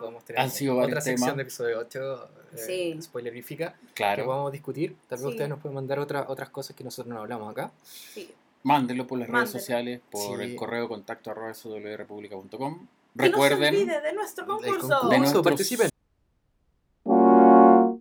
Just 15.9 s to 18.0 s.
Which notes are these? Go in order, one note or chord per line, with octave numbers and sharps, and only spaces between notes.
G3 A#3 C#4 F4 F#4